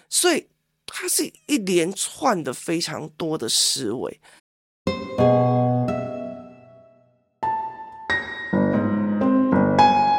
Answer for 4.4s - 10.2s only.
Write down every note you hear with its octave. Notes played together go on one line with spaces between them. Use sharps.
C5
B2 G#4
E5
A5
A#6
G1
G#2
C4
G1
G#5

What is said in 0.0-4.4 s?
所以，它是一连串的非常多的思维。